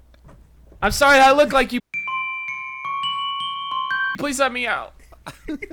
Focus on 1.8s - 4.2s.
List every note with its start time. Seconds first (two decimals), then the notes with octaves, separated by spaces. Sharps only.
1.94 D7
2.08 C6
2.48 C#7
2.85 C#6
3.03 F#7
3.40 G7
3.71 C6
3.91 G6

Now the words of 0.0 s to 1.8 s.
I'm sorry I look like you.